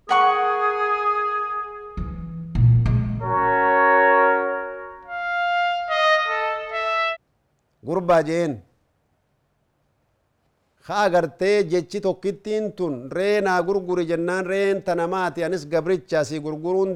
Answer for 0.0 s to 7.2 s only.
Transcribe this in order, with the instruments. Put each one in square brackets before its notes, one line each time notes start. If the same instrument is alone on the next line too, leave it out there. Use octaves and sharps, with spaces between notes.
[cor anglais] G#4 [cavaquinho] A#4 F#5 C#6
[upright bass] E3
A#2
G#3
[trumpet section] C#4 F#4 A#4 C#5
[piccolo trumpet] F5
D#5
A4
E5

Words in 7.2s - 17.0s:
gurbaa jeen ka agartee jechi tokkittiin tun ree naa gurguri jennaan reen tanamaati anis gabricha si gurguruun